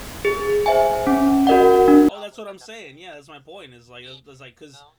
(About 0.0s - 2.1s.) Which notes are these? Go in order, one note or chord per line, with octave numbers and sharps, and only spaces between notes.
G#4
C5 E5 G#5
C#4
F#4 A#4 D#5 F#5
D4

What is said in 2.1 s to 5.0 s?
Oh, that's what I'm saying. Yeah, that's my point. Is like it's like because